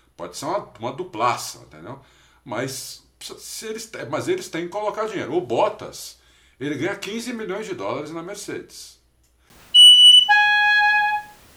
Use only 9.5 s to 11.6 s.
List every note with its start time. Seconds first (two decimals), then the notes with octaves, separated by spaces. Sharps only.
9.75 F#7
10.29 G#5